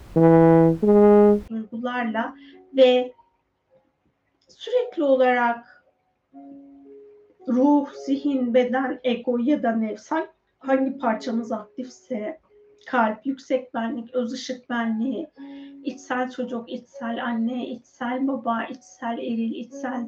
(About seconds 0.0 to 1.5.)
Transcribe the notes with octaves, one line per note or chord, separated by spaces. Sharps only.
E3
G#3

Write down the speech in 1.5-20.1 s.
duygularla ve sürekli olarak ruh, zihin, beden, ego ya da nefs hangi parçamız aktifse kalp, yüksek benlik, öz ışık benliği, içsel çocuk, içsel anne, içsel baba, içsel eril, içsel